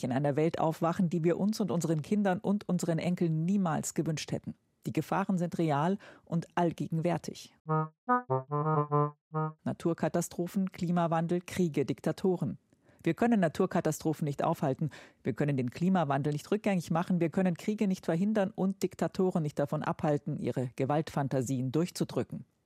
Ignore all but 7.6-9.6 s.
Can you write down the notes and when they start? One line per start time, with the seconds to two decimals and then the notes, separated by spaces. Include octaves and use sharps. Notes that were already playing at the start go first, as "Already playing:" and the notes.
7.68 D#3
8.09 B3
8.30 C3
8.50 D3
8.63 D#3
8.76 D3
8.91 D3
9.33 D#3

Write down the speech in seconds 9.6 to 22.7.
Naturkatastrophen, Klimawandel, Kriege, Diktatoren. Wir können Naturkatastrophen nicht aufhalten, wir können den Klimawandel nicht rückgängig machen, wir können Kriege nicht verhindern und Diktatoren nicht davon abhalten, ihre Gewaltfantasien durchzudrücken.